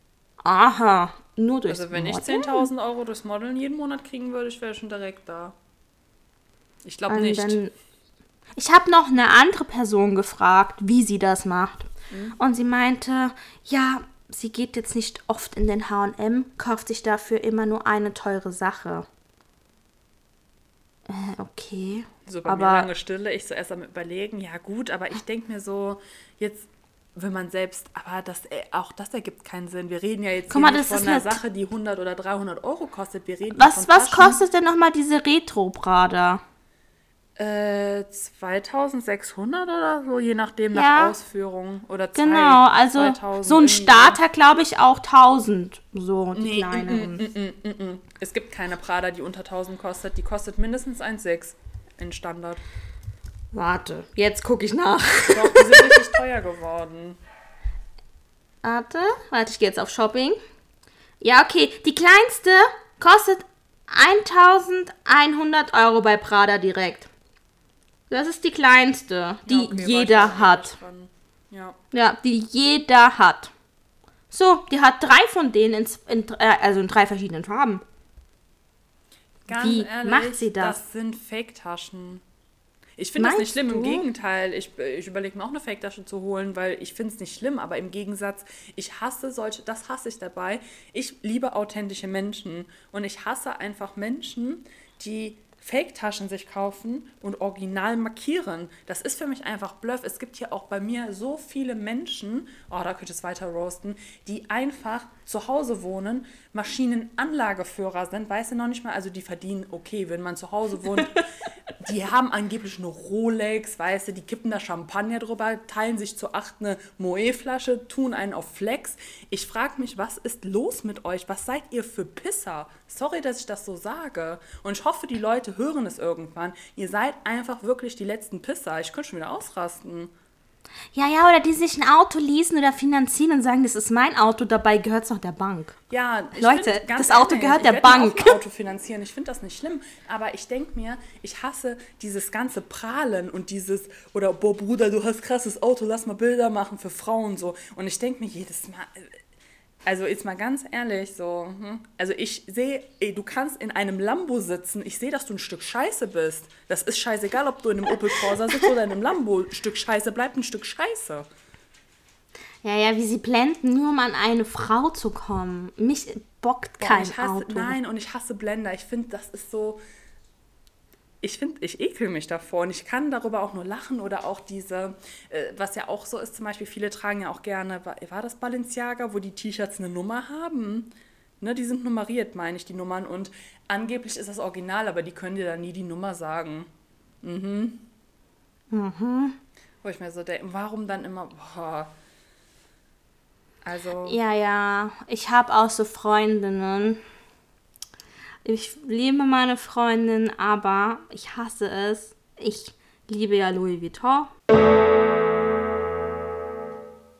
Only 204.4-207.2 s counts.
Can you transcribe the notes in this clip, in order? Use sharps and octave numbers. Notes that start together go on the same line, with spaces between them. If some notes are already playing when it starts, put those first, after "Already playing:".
E2 A3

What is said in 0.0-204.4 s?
Aha, nur durchs Also wenn ich Modeln? 10.000 Euro durchs Modeln jeden Monat kriegen würde, ich wäre schon direkt da. Ich glaube Und nicht. Dann, ich habe noch eine andere Person gefragt, wie sie das macht. Mhm. Und sie meinte, ja, sie geht jetzt nicht oft in den HM, kauft sich dafür immer nur eine teure Sache. Äh, okay. So bei aber mir lange Stille, ich so erst am überlegen, ja gut, aber ich denke mir so, jetzt, wenn man selbst, aber das, äh, auch das ergibt keinen Sinn. Wir reden ja jetzt Guck mal, nicht von einer halt- Sache, die 100 oder 300 Euro kostet. Wir reden Was, was kostet denn nochmal diese Retro-Prada? Äh, 2600 oder so, je nachdem nach Ja. Ausführung. Oder zwei- Genau, also 2000 so ein. Starter, glaube ich, auch 1000. So, die Nee, kleineren. mm, mm, mm, mm. Es gibt keine Prada, die unter 1000 kostet. Die kostet mindestens 1,6 in Standard. Warte, jetzt gucke ich nach. Doch, die sind richtig teuer geworden. Warte, warte, ich gehe jetzt auf Shopping. Ja, okay, die kleinste kostet 1100 Euro bei Prada direkt. Das ist die kleinste, die Ja, okay, jeder hat. Ja. Ja, die jeder hat. So, die hat drei von denen, in, in, äh, also in drei verschiedenen Farben. Ganz Wie ehrlich, macht sie das? Das sind Fake-Taschen. Ich finde das nicht schlimm, im du? Gegenteil. Ich, ich überlege mir auch eine Fake-Tasche zu holen, weil ich finde es nicht schlimm, aber im Gegensatz, ich hasse solche, das hasse ich dabei. Ich liebe authentische Menschen und ich hasse einfach Menschen, die Fake-Taschen sich kaufen und original markieren. Das ist für mich einfach Bluff. Es gibt hier auch bei mir so viele Menschen, oh, da könnte ich es weiter roasten, die einfach zu Hause wohnen, Maschinenanlageführer sind, weiß ich noch nicht mal, also die verdienen okay, wenn man zu Hause wohnt. die haben angeblich eine Rolex, weißt du, die kippen da Champagner drüber, teilen sich zu acht eine Moe-Flasche, tun einen auf Flex. Ich frage mich, was ist los mit euch? Was seid ihr für Pisser? Sorry, dass ich das so sage. Und ich hoffe, die Leute hören es irgendwann. Ihr seid einfach wirklich die letzten Pisser. Ich könnte schon wieder ausrasten. Ja, ja, oder die sich ein Auto leasen oder finanzieren und sagen, das ist mein Auto, dabei gehört es noch der Bank. Ja, ich Leute, das Auto ehrlich, gehört ich der mir Bank. Ein Auto finanzieren. Ich finde das nicht schlimm. Aber ich denke mir, ich hasse dieses ganze Prahlen und dieses, oder boah, Bruder, du hast krasses Auto, lass mal Bilder machen für Frauen so. Und ich denke mir jedes Mal, äh, also jetzt mal ganz ehrlich, so, hm? also ich sehe, ey, du kannst in einem Lambo sitzen, ich sehe, dass du ein Stück Scheiße bist. Das ist scheißegal, ob du in einem Opel Corsa sitzt oder in einem Lambo. Ein Stück Scheiße bleibt ein Stück Scheiße. Ja, ja, wie sie blenden, nur um an eine Frau zu kommen. Mich bockt Boah, kein ich hasse, Auto. Nein, und ich hasse Blender. Ich finde, das ist so. Ich finde, ich ekel mich davor und ich kann darüber auch nur lachen oder auch diese, äh, was ja auch so ist, zum Beispiel, viele tragen ja auch gerne, war, war das Balenciaga, wo die T-Shirts eine Nummer haben? Ne, die sind nummeriert, meine ich, die Nummern. Und angeblich ist das Original, aber die können dir da nie die Nummer sagen. Mhm. Mhm. Wo ich mir so denke, warum dann immer, boah. Also. Ja, ja. Ich habe auch so Freundinnen. Ich liebe meine Freundin, aber ich hasse es. Ich liebe ja Louis Vuitton.